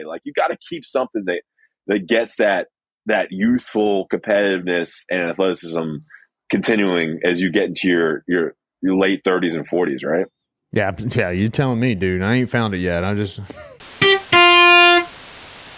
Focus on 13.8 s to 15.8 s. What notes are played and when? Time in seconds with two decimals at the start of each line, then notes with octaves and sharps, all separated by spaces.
14.02 G4
14.33 F4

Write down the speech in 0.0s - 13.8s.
Like you got to keep something that that gets that that youthful competitiveness and athleticism continuing as you get into your your, your late 30s and 40s, right? Yeah, yeah, you're telling me, dude. I ain't found it yet. I just